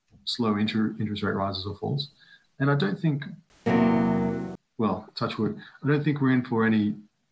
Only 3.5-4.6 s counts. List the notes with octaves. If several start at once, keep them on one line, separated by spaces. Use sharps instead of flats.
E2 G#2 C3 F#3 A#3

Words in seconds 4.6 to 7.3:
well, touch wood, I don't think we're in for any